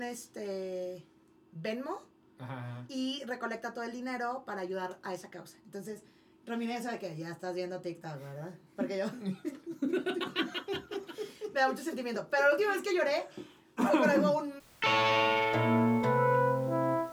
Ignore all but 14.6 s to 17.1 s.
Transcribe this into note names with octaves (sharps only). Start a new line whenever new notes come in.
A4 C#5
A#2 A#3 D#4 E4
C3 A3 B4
E4